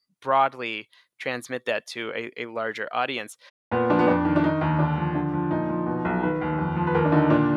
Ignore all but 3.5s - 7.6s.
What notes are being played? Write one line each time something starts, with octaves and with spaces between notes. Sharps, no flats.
A#2 B3
F3 D4
B3
F2 D4
D#3
D4
D#3 D#4
D#2 D#4
D3 D4
F3
D3
F3
A#2 D#4
F3
B2
B1
D#3 B4
D#2
F2
F3
B4
D#2 A#4
D4
D3 D#4
A#2 D4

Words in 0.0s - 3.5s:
broadly transmit that to a, a, larger audience.